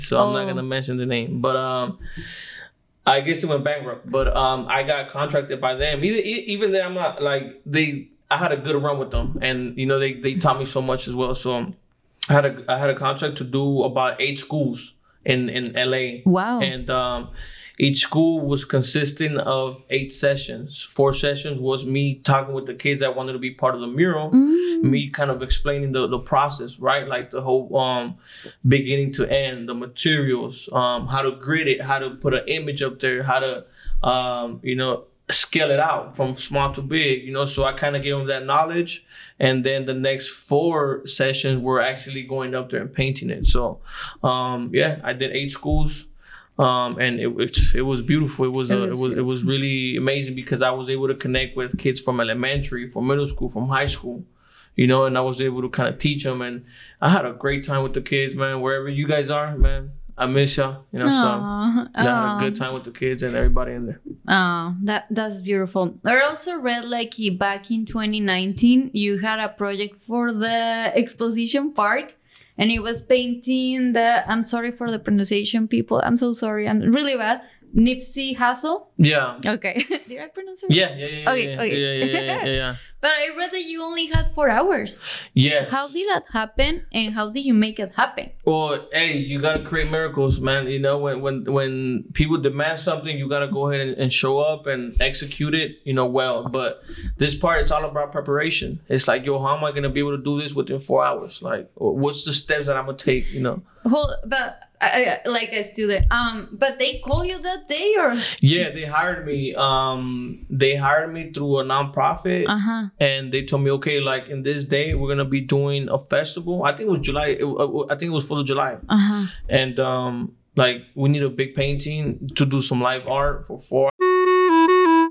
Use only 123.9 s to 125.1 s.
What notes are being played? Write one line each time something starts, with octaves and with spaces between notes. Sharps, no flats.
F#4
F#4
E4
F#4
E4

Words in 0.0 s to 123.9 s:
So I'm not Oh. gonna mention the name, but um, I guess they went bankrupt. But um, I got contracted by them. Either, even then, I'm not like they. I had a good run with them, and you know they they taught me so much as well. So. I had a I had a contract to do about eight schools in in LA. Wow. And um, each school was consisting of eight sessions. Four sessions was me talking with the kids that wanted to be part of the mural. Me kind of explaining the, the process, right? Like the whole um, beginning to end, the materials, um, how to grid it, how to put an image up there, how to um, you know scale it out from small to big, you know. So I kind of gave them that knowledge, and then the next four sessions were actually going up there and painting it. So, um, yeah, I did eight schools, um, and it, it it was beautiful. It was It uh, was it was it was really amazing because I was able to connect with kids from elementary, from middle school, from high school. You know, and I was able to kind of teach them, and I had a great time with the kids, man. Wherever you guys are, man, I miss y'all. You know, so Aw, I had a good time with the kids and everybody in there. Oh, that that's beautiful. I also read like back in 2019 you had a project for the exposition park and it was painting the I'm sorry for the pronunciation people. I'm so sorry. I'm really bad. Nipsey Hussle. Yeah. Okay. Did I pronounce it? Yeah, yeah, yeah, Okay, yeah, okay. yeah, yeah, yeah, yeah. But I read that you only had 4 hours. Yes. How did that happen and how did you make it happen? Well, hey, you gotta create miracles, man. You know, when when when people demand something, you gotta go ahead and, and show up and execute it, you know, well. But this part, it's all about preparation. It's like, yo, how am I gonna be able to do this within four hours? Like, what's the steps that I'm gonna take? You know. Hold, but I, like a student. Um, but they call you that day or? Yeah, they hired me. Um, they hired me through a nonprofit. Uh huh. and they told me, okay, like in this day, we're gonna be doing a festival. I think it was July. It, uh, I think it was Fourth of July, Uh huh. and um, like we need a big painting to do some live art for four